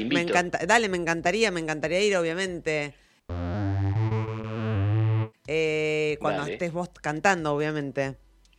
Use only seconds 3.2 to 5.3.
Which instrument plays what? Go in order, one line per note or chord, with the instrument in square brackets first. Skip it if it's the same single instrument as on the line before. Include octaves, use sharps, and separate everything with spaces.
[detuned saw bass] F2
G#2
G2
A2
A2
A2
A2
A#2
A2
G2
G#2
A2